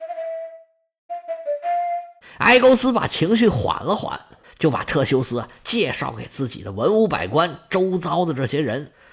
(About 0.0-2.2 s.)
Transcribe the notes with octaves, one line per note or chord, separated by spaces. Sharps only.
E5
F5
E5
F5
E5
D5
F5